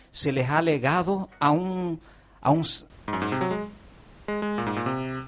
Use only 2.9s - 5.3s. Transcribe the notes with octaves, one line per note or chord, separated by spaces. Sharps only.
G#2
F#2
G#2
C3
F#3
G#3
G#3
G#3
A#2
G#2
A#2
C3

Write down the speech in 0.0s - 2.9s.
se les ha legado a un, a un,